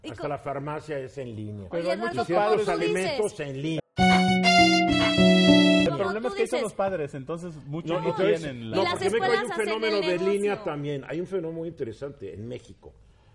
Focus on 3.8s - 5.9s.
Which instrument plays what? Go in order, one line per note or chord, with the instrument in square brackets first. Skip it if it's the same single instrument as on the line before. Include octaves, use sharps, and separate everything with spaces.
[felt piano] F#3 [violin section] F#5
[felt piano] F#3
[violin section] F5
[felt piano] E4
[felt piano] D4 [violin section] E5
[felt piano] F#3
D4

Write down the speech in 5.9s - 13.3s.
El como problema es que ahí son dices, los padres, entonces muchos no, entonces- tienen la... Y no, las porque que hay un escuelas hacen fenómeno el de negocio. línea también. Hay un fenómeno muy interesante en México.